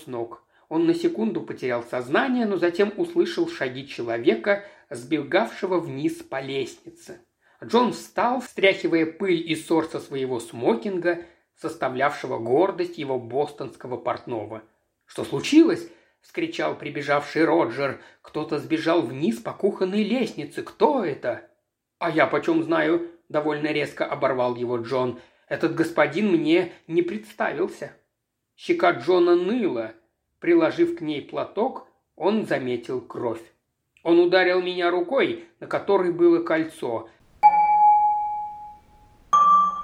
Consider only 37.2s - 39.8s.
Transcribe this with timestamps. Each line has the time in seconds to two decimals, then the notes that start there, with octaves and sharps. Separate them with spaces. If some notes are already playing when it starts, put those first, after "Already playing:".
37.43 G#5
39.33 D6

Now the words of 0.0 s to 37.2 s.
ног. Он на секунду потерял сознание, но затем услышал шаги человека, сбегавшего вниз по лестнице. Джон встал, встряхивая пыль и ссор со своего смокинга, составлявшего гордость его бостонского портного. «Что случилось?»– вскричал прибежавший Роджер. «Кто-то сбежал вниз по кухонной лестнице. Кто это?» «А я почем знаю?»– довольно резко оборвал его Джон. «Этот господин мне не представился». Щека Джона ныла. Приложив к ней платок, он заметил кровь. Он ударил меня рукой, на которой было кольцо.